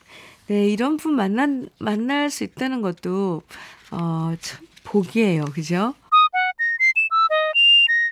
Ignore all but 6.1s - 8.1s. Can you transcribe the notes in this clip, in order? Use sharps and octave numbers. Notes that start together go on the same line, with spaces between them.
D#6
F#5
A#6
C7
E7
E6
D#5
F7
A#6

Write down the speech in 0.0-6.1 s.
네, 이런 분 만난, 만날 수 있다는 것도, 어, 참, 복이에요. 그죠?